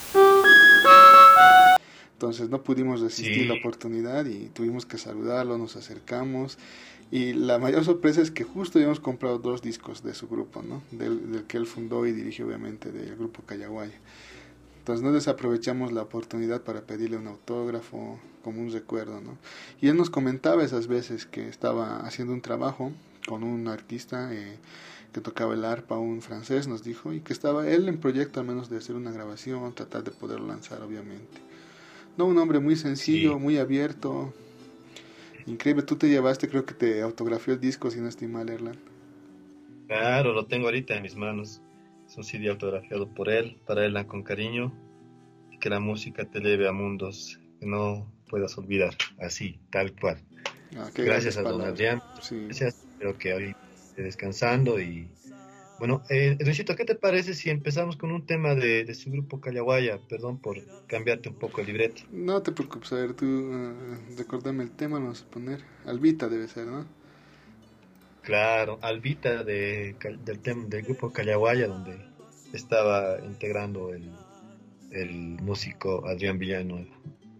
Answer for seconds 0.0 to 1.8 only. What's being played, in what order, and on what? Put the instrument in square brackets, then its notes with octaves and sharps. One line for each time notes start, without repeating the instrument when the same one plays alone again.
[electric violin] G4
G#6
C#5 E6
F#5